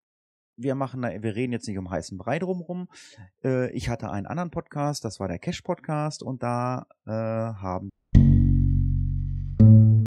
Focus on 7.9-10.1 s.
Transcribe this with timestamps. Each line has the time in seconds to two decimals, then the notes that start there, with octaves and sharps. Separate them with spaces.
8.15 F#1
9.60 A2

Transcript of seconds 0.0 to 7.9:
wir machen, wir reden jetzt nicht um heißen Brei drumrum. Äh, ich hatte einen anderen Podcast, das war der Cash Podcast, und da äh, haben